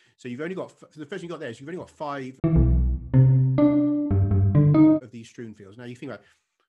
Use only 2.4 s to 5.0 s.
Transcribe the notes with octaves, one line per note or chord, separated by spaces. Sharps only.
E3
B1
C3
D4
G2
G2
D3
D#4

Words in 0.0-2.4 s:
So you've only got, the first thing you got there is you've only got five